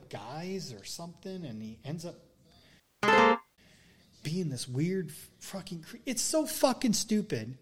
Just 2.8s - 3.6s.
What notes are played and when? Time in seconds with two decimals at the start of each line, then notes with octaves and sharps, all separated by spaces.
3.03 G#3
3.08 A4
3.13 C5
3.18 A#3